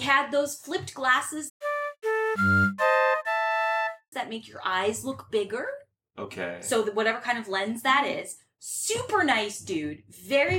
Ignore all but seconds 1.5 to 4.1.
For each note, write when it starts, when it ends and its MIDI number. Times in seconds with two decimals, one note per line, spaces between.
1.62 1.88 74
2.04 2.37 69
2.37 2.63 43
2.37 2.65 89
2.79 3.13 72
2.79 3.20 75
2.79 3.13 81
3.26 3.89 76
3.26 3.87 81